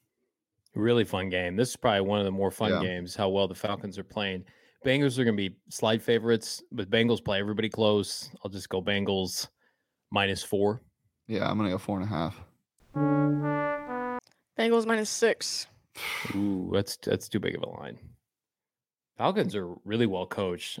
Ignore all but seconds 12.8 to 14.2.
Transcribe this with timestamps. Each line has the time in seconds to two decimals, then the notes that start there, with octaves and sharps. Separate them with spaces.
12.95 D3 C#4
13.42 D4
13.88 B3